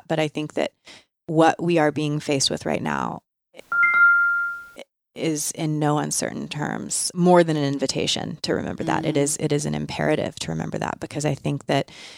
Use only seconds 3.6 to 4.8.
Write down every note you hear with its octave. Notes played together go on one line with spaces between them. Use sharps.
F6
C7
F6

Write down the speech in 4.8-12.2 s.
is in no uncertain terms more than an invitation to remember that. It Mm. is it is an imperative to remember that because I think that